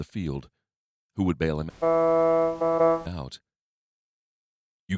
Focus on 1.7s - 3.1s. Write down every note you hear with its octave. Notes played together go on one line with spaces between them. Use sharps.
E3
E3
E3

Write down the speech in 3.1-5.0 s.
out? You